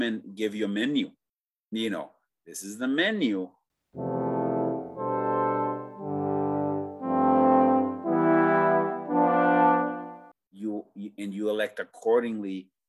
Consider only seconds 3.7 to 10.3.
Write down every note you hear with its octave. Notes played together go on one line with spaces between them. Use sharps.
E2 C3 F3 A3 E4
B2 G3 D4 A4 C5
G2 D3 G3
G2 F3 A3 C4
E3 G3 B3 E4
F3 B3 D4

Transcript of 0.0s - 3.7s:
and give you a menu you know, this is the menu.